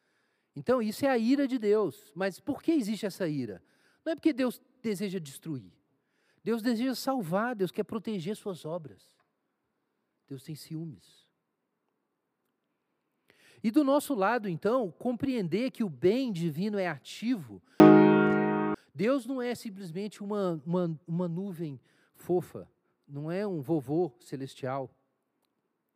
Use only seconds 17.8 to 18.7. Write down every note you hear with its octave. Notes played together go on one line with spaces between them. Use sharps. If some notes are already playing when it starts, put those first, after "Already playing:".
Already playing: D#3 G#3 D#4 F#4 A#4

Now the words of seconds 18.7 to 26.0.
Deus não é simplesmente uma, uma, uma nuvem fofa, não é um vovô celestial.